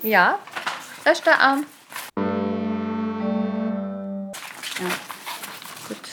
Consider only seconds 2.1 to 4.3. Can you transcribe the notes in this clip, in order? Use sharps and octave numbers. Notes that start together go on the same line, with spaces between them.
G2 A3
G3 D5